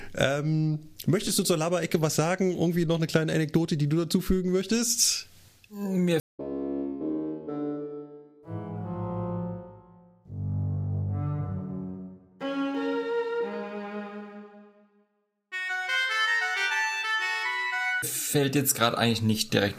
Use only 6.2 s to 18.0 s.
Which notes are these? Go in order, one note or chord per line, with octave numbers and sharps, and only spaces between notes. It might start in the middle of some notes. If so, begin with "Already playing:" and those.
C#2
D#2
D3
G#2 E3
A1 F3 F#3
G1
D3
F#2
C#4
A#4
G#3
F#4
F#5
C5
A4
A#5
F#5
G4
A5
A4
F#4
B5
F#5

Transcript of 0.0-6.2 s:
Ähm, möchtest du zur Laberecke was sagen? Irgendwie noch eine kleine Anekdote, die du dazufügen möchtest? Mir